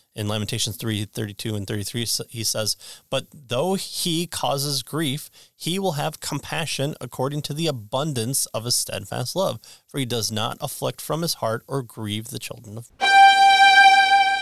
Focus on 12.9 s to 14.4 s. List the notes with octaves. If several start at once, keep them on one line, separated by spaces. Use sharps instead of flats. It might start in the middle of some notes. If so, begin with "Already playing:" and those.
G5